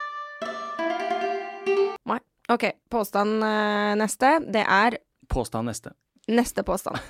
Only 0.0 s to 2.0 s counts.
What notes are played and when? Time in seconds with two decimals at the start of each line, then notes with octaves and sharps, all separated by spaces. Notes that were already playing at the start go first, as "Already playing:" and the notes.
Already playing: D5
0.42 E5
0.45 D5
0.79 E4
0.90 F4
1.00 G4
1.10 F4
1.21 G4
1.66 G4
1.77 A4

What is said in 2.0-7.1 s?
OK, påstand øh, neste. Det er Påstand neste. neste påstand.